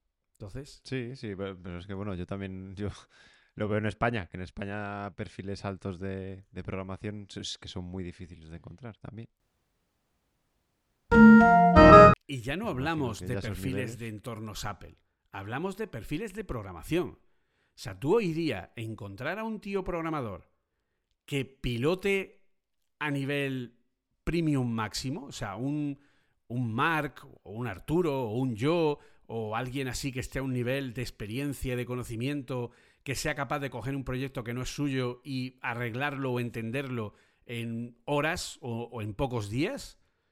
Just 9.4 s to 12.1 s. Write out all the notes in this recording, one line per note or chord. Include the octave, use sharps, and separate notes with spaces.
D3 A3 A#4
F3 F5
E1 F#2 A#2 D#4 E6
G#3 D#6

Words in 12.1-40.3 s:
Y ya no hablamos de perfiles de entornos Apple, hablamos de perfiles de programación. O sea, tú hoy día encontrar a un tío programador que pilote a nivel premium máximo, o sea, un, un Mark o un Arturo o un yo o alguien así que esté a un nivel de experiencia, de conocimiento, que sea capaz de coger un proyecto que no es suyo y arreglarlo o entenderlo en horas o, en pocos días,